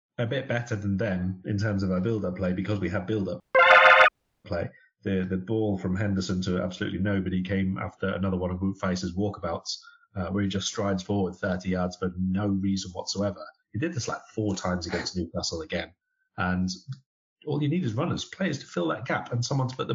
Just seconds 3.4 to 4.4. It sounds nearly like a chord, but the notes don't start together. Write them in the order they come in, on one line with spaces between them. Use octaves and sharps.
C5 F5 A5 F#5 D#5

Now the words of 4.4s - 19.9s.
play. The the ball from Henderson to absolutely nobody came after another one of Face's walkabouts, uh, where he just strides forward 30 yards for no reason whatsoever. He did this like four times against Newcastle again, and all you need is runners, players to fill that gap, and someone to put the